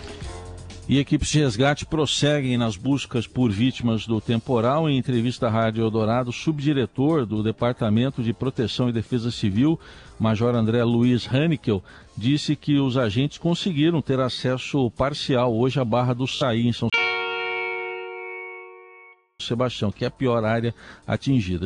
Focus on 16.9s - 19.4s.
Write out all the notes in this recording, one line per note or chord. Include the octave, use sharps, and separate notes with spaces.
F#4 A#4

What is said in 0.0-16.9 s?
E equipes de resgate prosseguem nas buscas por vítimas do temporal. Em entrevista à Rádio Eldorado, subdiretor do Departamento de Proteção e Defesa Civil, Major André Luiz Hanickel, disse que os agentes conseguiram ter acesso parcial hoje à Barra do Saí, em São